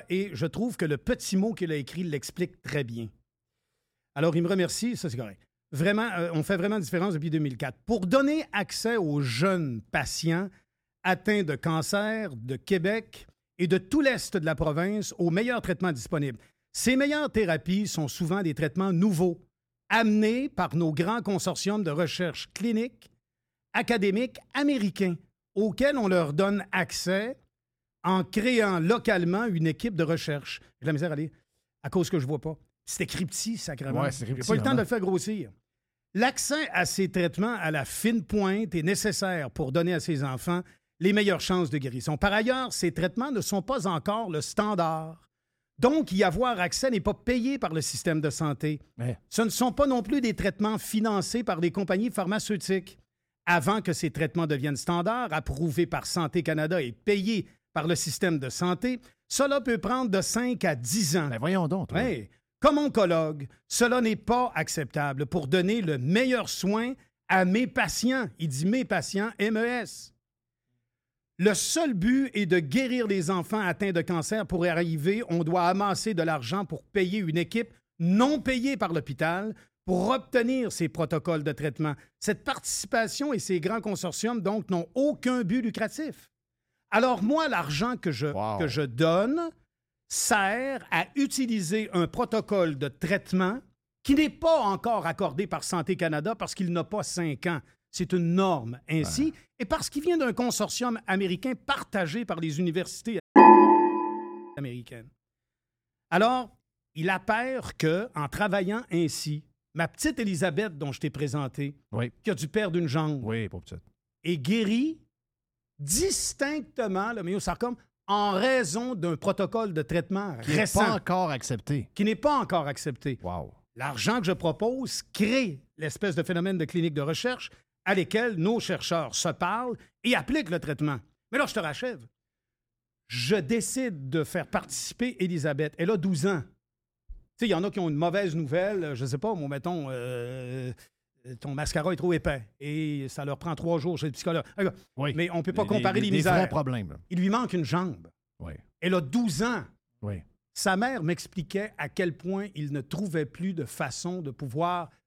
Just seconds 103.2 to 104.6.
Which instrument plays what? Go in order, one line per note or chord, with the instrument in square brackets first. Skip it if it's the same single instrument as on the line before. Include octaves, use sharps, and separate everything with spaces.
[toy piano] D#4 F4 A5